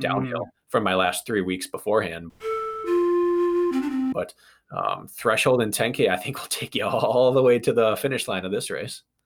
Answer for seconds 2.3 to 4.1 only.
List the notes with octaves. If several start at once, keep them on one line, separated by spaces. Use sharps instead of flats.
A4
F4
C4
D4
C4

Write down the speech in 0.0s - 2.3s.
downhill mm. from my last three weeks beforehand.